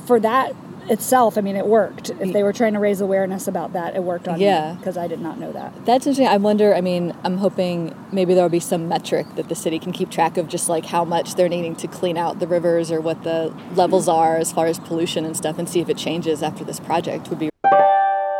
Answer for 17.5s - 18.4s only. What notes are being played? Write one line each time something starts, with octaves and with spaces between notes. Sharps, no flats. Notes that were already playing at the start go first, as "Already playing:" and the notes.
G5
D5
A5